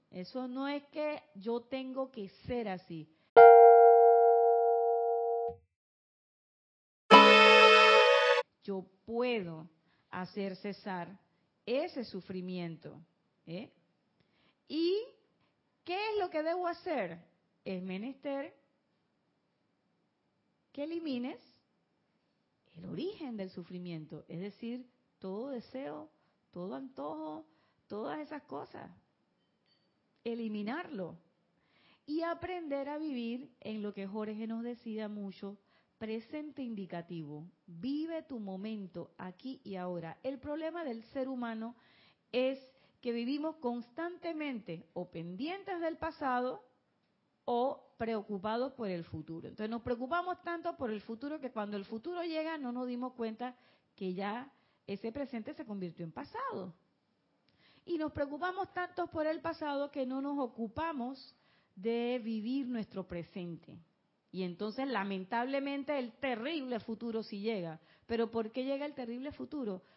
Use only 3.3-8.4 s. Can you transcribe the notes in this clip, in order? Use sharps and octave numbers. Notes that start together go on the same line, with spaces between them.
A#4 F5 G5
G#3 C#4 A4 B4 C#5 D#5 A5 B5